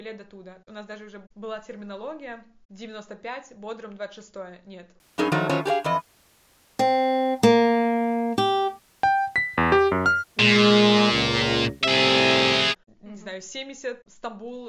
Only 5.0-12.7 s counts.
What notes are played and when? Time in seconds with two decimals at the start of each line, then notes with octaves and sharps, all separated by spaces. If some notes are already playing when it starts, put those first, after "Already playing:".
5.18 G2 F#3 C#4 D#4 G#4 A#4
5.32 D#3 F3 F#3 A3 D#4
5.49 D#3 F#3 C#4 F4 C5 C#5
5.65 G4 G#4 C#5 F5
5.84 F2 E3 D#5
6.79 C4
7.43 A#3
8.38 G4
9.03 G5
9.36 B6
9.58 E2
9.72 G4
9.92 F#2
10.06 F6
10.39 A#2 G#3
11.12 C#2
11.84 C2 A2 C3 G#4 E5